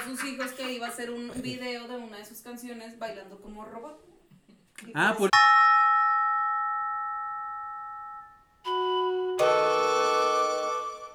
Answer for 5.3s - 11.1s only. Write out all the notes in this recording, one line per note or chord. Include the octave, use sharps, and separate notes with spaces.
G#5 C#6 E6 A6 A#6
F#4 B5
D#3 A4 B4 C#6 D6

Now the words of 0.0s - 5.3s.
sus hijos que iba a hacer un video de una de sus canciones bailando como robot. Y Ah, por